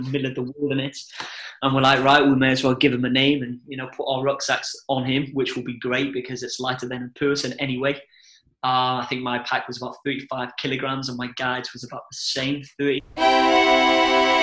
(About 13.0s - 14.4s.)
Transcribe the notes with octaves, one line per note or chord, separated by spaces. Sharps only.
C4 E4 G4 G5
F#5